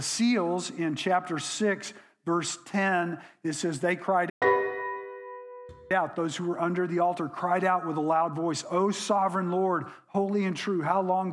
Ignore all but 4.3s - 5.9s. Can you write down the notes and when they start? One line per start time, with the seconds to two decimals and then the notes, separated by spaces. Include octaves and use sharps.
4.42 G4 B4 D#5 F#5 B5 A#6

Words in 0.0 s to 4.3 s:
seals in chapter 6, verse 10, it says, They cried